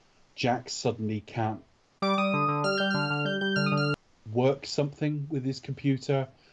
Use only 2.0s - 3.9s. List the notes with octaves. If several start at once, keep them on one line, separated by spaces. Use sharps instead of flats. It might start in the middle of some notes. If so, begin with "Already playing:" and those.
G3 D6
G3 D#6
D3
D3
G3 F6
G3 G6
D3 F6
D3
G3 G6
G3 G6
D3 F6
D#6
D3
F6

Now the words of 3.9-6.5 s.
work something with his computer,